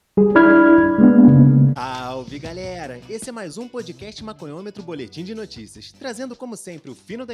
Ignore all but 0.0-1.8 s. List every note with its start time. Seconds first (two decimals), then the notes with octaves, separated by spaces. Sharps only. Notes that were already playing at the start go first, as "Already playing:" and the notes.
0.17 G3 G#4
0.35 D4 E4 D5 B5 F6 G#6
0.98 G#3 A#3 B3 D4
1.28 C#3